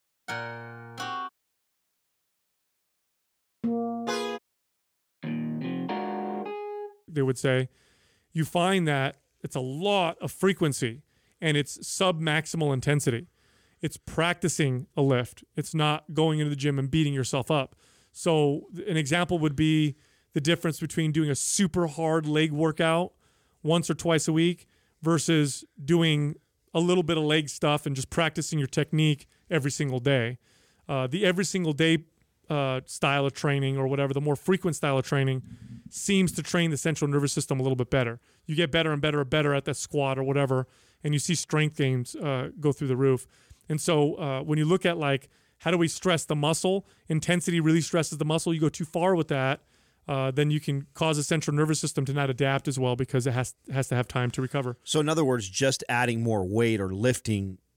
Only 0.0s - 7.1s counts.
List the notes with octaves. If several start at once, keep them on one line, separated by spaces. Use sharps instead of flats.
A#2 A#4 F#5
C4 F#4 G4
A#3
F4 G#4 B4
D#2 A#2
C3 F3
G#3 D4 F4 F#4 G#4 A#4
G#4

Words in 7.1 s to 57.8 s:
they would say, you find that it's a lot of frequency and it's sub maximal intensity. It's practicing a lift. It's not going into the gym and beating yourself up. So an example would be the difference between doing a super hard leg workout once or twice a week versus doing a little bit of leg stuff and just practicing your technique every single day. Uh, the every single day uh, style of training or whatever, the more frequent style of training seems to train the central nervous system a little bit better. You get better and better and better at that squat or whatever, and you see strength gains uh, go through the roof. And so uh, when you look at like how do we stress the muscle, intensity really stresses the muscle. You go too far with that, uh, then you can cause the central nervous system to not adapt as well because it has has to have time to recover. So, in other words, just adding more weight or lifting